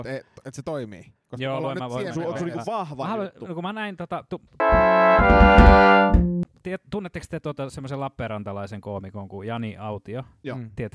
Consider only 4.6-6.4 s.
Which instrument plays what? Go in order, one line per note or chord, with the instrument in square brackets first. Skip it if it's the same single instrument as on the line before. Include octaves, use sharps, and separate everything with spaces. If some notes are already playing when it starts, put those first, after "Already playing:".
Already playing: [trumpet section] C#4 E4 A4 C5 E5
[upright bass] F#3
[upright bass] G3 [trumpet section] D4 G4 B4 D5 F5
[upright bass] F#3
G3
F#3
G3
F3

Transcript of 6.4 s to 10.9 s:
tie, tunnetteko te tuota, semmoisen Lappeenrantalaisen koomikon kuin Jani Autio? Joo. Mm. Te?